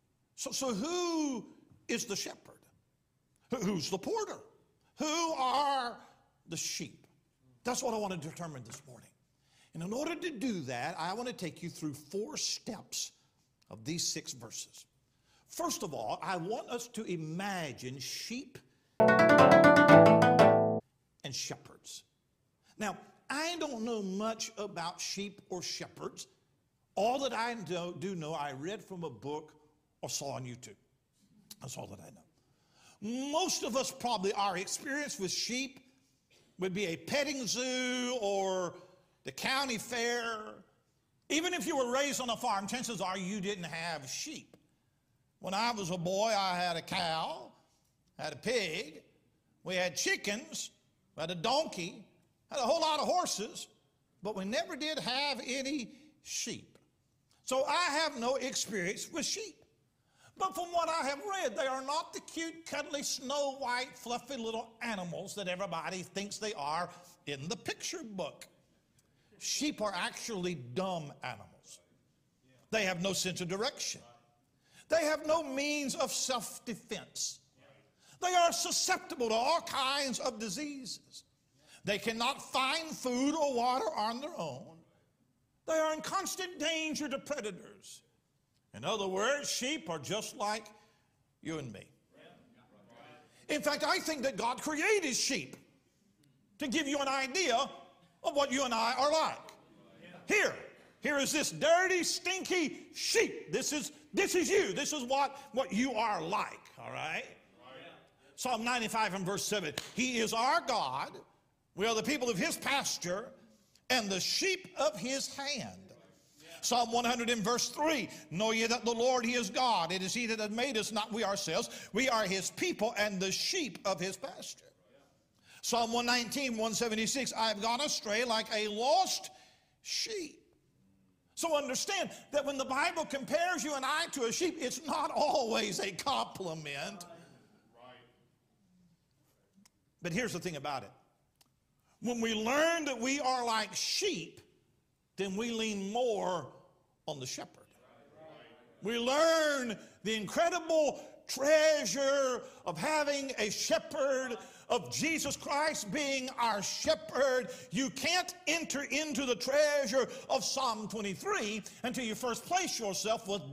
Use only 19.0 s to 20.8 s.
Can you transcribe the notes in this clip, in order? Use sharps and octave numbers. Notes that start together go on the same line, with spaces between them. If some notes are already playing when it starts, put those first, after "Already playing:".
Already playing: B2 F#3 A3 B3
F#4
E4
D4
D3 F#3 A3 C4
E4
D4
D4
A2 E3 G3 D4
A3
B3
A2 G3 A3